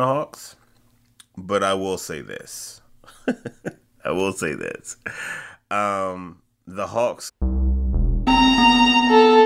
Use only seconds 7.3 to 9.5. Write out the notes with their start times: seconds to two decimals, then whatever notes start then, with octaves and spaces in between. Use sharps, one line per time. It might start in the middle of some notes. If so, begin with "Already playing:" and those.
7.42 C2
7.93 E1
8.27 C4 A#5
8.58 B3
9.10 A4